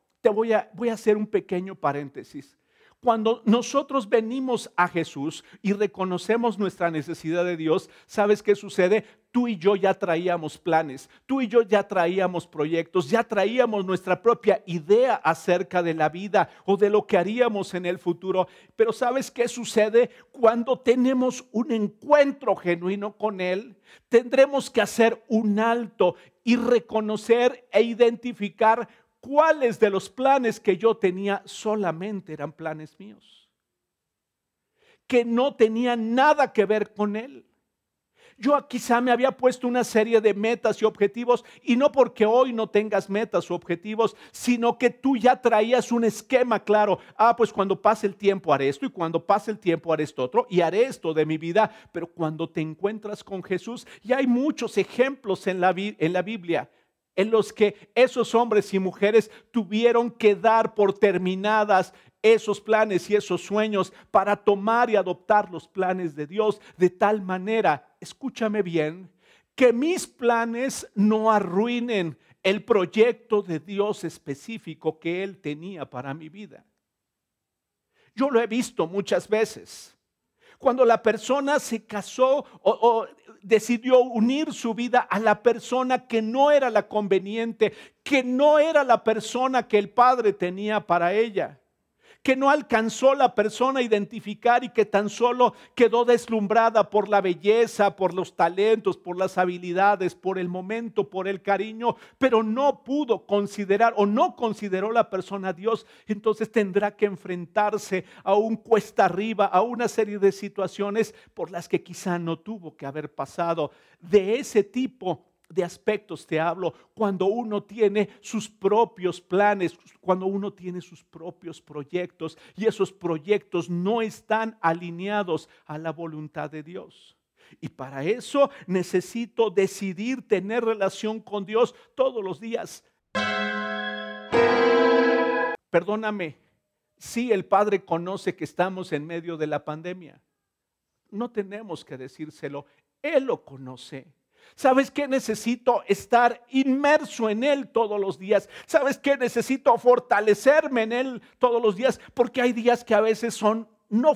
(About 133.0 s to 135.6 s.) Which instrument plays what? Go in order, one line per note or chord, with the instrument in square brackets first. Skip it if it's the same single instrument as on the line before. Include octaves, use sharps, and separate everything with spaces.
[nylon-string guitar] G#3 [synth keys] C5 E5 F#5 [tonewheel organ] G#6
[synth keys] F3 E5 [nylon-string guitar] B3 A#4 [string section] C4 E4 [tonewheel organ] B4 G#5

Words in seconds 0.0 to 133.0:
Te voy a, voy a hacer un pequeño paréntesis. Cuando nosotros venimos a Jesús y reconocemos nuestra necesidad de Dios, ¿sabes qué sucede? Tú y yo ya traíamos planes, tú y yo ya traíamos proyectos, ya traíamos nuestra propia idea acerca de la vida o de lo que haríamos en el futuro. Pero ¿sabes qué sucede? Cuando tenemos un encuentro genuino con Él, tendremos que hacer un alto y reconocer e identificar cuáles de los planes que yo tenía solamente eran planes míos, que no tenían nada que ver con Él. Yo quizá me había puesto una serie de metas y objetivos y no porque hoy no tengas metas o objetivos, sino que tú ya traías un esquema claro. Ah, pues cuando pase el tiempo haré esto y cuando pase el tiempo haré esto otro y haré esto de mi vida. Pero cuando te encuentras con Jesús, y hay muchos ejemplos en la, en la Biblia en los que esos hombres y mujeres tuvieron que dar por terminadas esos planes y esos sueños para tomar y adoptar los planes de Dios de tal manera, escúchame bien, que mis planes no arruinen el proyecto de Dios específico que Él tenía para mi vida. Yo lo he visto muchas veces. Cuando la persona se casó o, decidió unir su vida a la persona que no era la conveniente, que no era la persona que el padre tenía para ella que no alcanzó la persona a identificar y que tan solo quedó deslumbrada por la belleza, por los talentos, por las habilidades, por el momento, por el cariño, pero no pudo considerar o no consideró la persona a Dios, entonces tendrá que enfrentarse a un cuesta arriba, a una serie de situaciones por las que quizá no tuvo que haber pasado. De ese tipo de aspectos te hablo cuando uno tiene sus propios planes, cuando uno tiene sus propios proyectos y esos proyectos no están alineados a la voluntad de Dios. Y para eso necesito decidir tener relación con Dios todos los días.